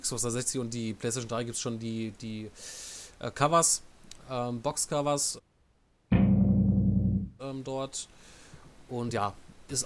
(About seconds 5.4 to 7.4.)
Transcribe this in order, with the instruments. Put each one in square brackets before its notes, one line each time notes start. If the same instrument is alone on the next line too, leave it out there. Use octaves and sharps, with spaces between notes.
[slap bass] B1 G2 F3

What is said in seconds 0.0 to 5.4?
Xbox 360 und die PlayStation 3 gibt es schon die, die äh, Covers, ähm, Box-Covers